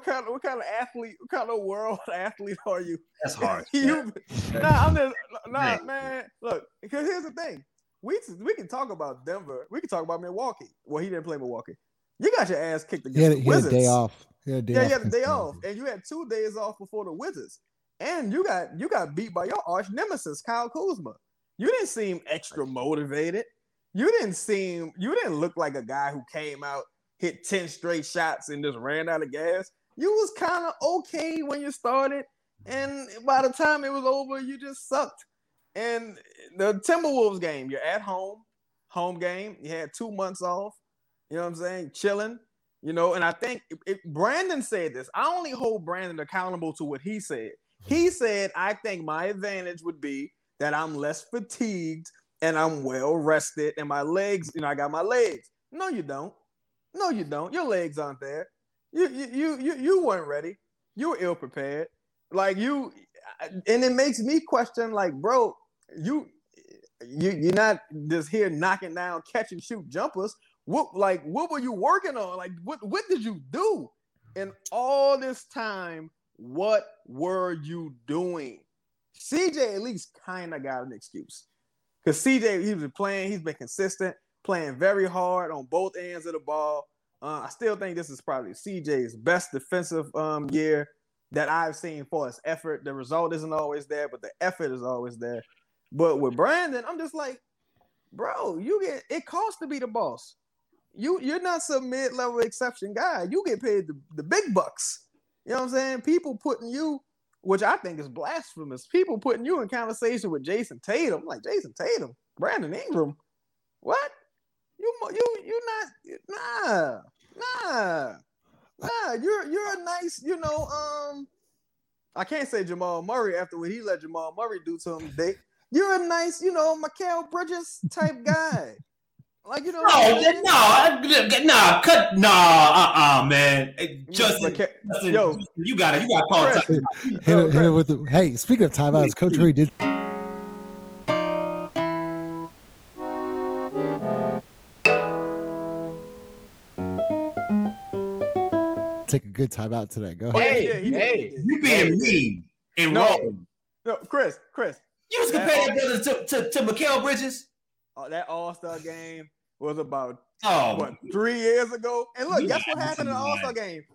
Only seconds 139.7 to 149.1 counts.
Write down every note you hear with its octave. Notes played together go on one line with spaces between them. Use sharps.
F#3 G#3 C#4
F3 D#4 D5
E3 E4
C4 D#4 F#4
D#3 B3 C#4 D4 G4 G#4
C3 F3 G#3 A3 B3
E3 G#3 B3 A4 D5 F#5 E7
F#2
E5
D#4
F5
G#3
G5
G3
D5
F#4
E4
E4